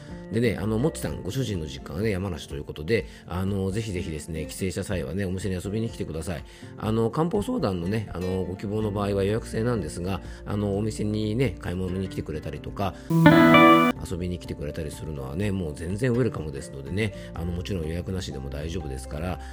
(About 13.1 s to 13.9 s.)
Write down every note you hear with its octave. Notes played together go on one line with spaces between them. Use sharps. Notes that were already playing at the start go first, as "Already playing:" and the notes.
Already playing: E3
D4
B3 E4
D5